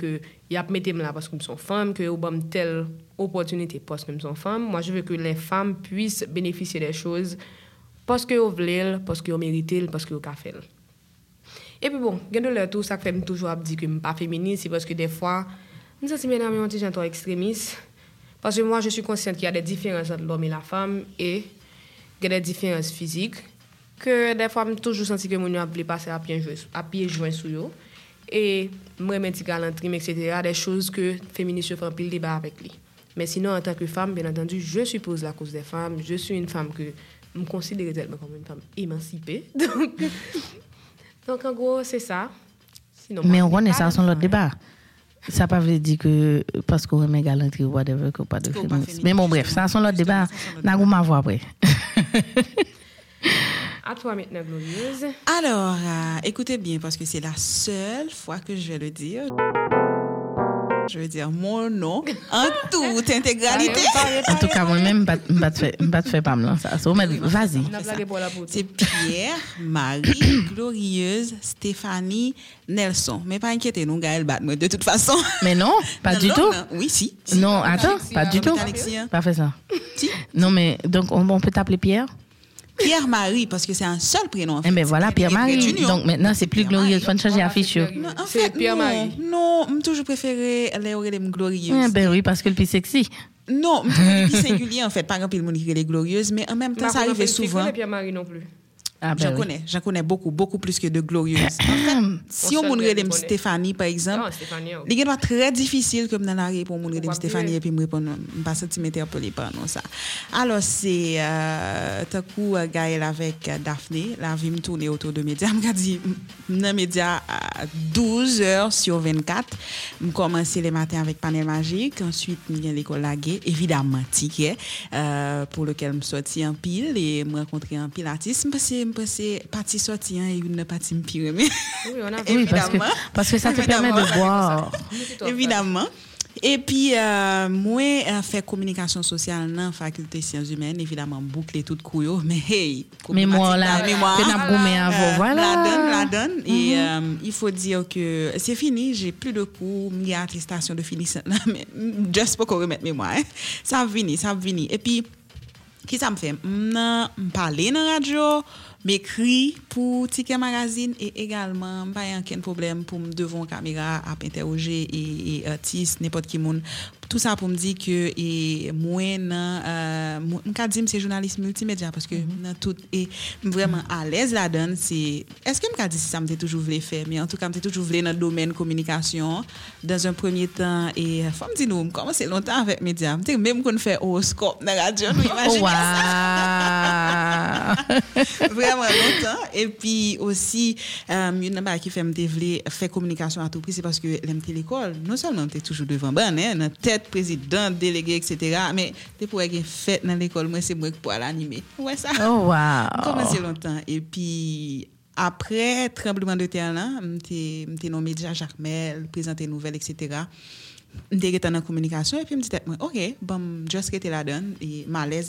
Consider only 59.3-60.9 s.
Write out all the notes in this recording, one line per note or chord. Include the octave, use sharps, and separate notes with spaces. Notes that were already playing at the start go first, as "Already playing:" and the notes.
Already playing: B2 G#3 B3
A4 B4
G#4 A#4
C3 F3 G#3 B3 A4 B4
B2 G3 A#3
A#4 C5